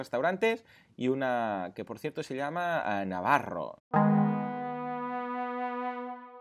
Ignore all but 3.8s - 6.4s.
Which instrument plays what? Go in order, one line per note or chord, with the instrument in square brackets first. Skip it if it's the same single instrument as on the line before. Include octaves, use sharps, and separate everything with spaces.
[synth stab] D#3 G#3 [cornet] B3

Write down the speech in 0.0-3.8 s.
restaurantes y una que por cierto se llama uh, Navarro.